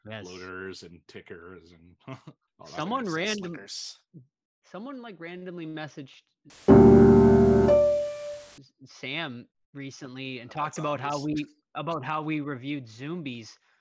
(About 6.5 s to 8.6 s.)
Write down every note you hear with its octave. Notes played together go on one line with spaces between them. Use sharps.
D2 A#2 G3
D5